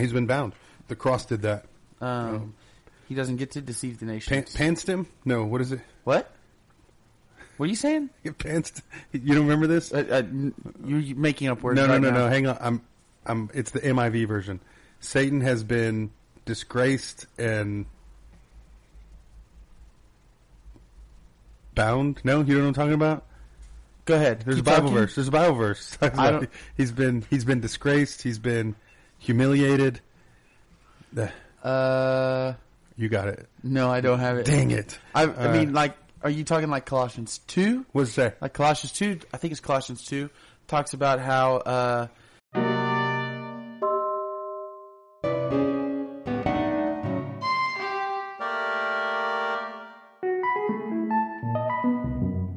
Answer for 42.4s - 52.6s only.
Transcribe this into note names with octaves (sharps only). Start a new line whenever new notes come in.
C3 F#3 A#3 D5 D#5
G4 D#5 C6 E6
C3 E4 B4 D5
C#4 G#4 C5 D5
A2 G3 B3
A3 D4 D#4 D5 E5 F#5
A2 C#3 F#3 C#4
C6
G4
A3 A#3 G4 A#4 D5
F#4
B5
G#4
A3
E4
A5
A#2
D#5
B5
B3
C2
F#2